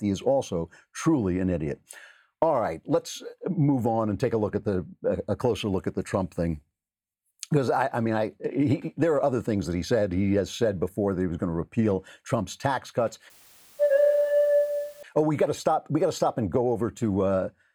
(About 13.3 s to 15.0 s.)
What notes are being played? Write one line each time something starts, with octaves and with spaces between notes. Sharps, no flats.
D5
C#5
D5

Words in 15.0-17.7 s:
Oh, we got to stop. We got to stop and go over to uh,